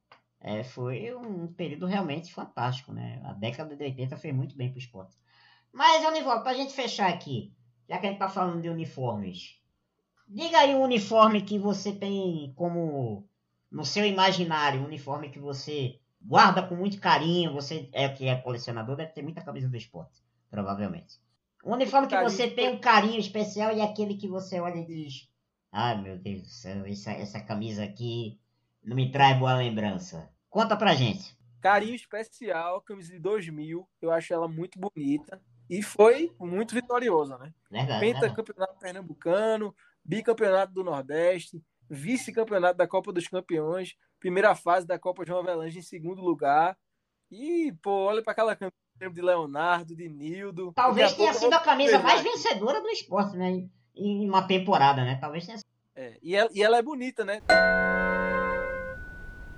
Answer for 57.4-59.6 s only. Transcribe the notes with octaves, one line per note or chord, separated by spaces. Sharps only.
F#2 F#3 C5 E5 F#5 F#6